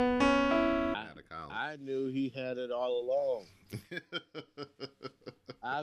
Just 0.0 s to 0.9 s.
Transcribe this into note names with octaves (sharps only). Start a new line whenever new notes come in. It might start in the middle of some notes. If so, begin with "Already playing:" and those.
Already playing: B3
C#4
E4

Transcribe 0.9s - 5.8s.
I, out of college. I knew he had it all along. I